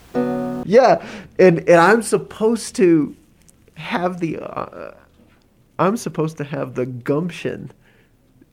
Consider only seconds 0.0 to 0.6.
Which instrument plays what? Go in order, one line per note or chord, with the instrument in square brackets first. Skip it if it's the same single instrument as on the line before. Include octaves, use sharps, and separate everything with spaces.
[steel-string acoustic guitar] F#2 D3 F#3 B3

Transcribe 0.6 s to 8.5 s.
Yeah, and and I'm supposed to have the uh, I'm supposed to have the gumption